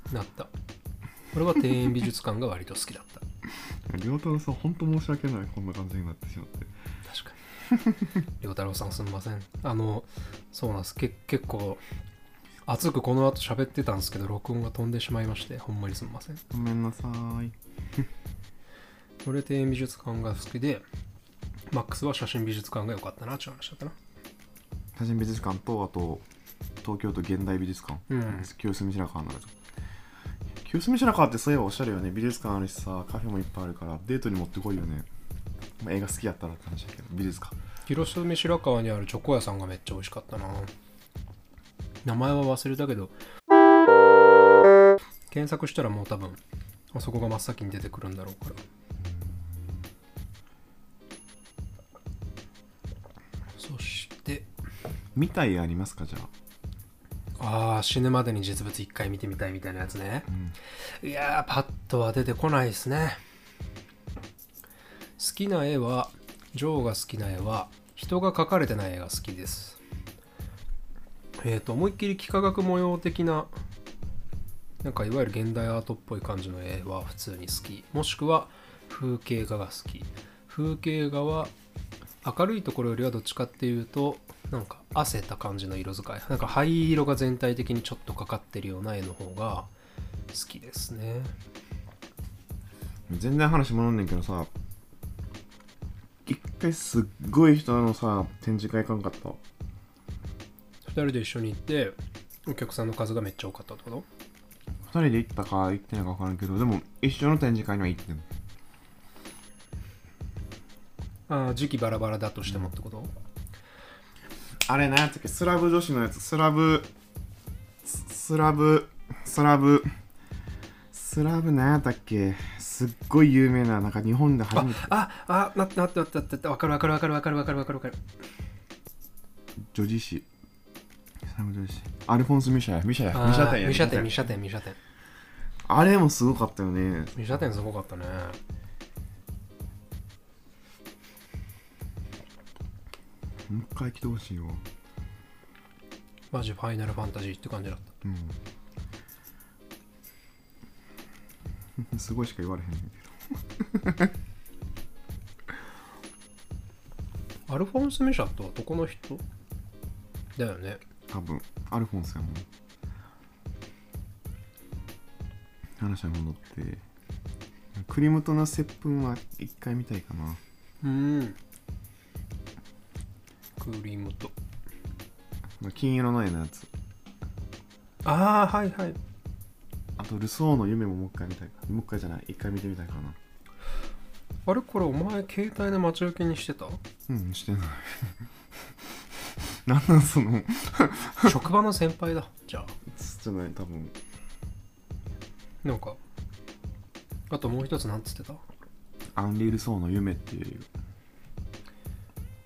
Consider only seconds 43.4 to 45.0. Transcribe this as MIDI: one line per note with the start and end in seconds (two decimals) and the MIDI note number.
43.50 43.86 64
43.50 43.77 67
43.87 44.61 43
43.87 44.63 70
44.64 44.92 55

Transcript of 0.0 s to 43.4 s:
なった俺は庭園美術館が割と好きだった。亮太郎さん本当申し訳ないこんな感じになってしまって。確かに。良太郎さんすみません。あのそうなんです。け結構熱くこの後喋ってたんですけど録音が飛んでしまいましてほんまにすみません。ごめんなさい。俺庭園美術館が好きでマックスは写真美術館が良かったなっていう話だったな。写真美術館とあと東京都現代美術館、うん。清澄白河ならと清澄白河ってそういえばおしゃれよね。美術館あるしさカフェもいっぱいあるからデートに持ってこいよね、まあ、映画好きやったらって話だけど美術館。広澄白河にあるチョコ屋さんがめっちゃ美味しかったな。名前は忘れたけど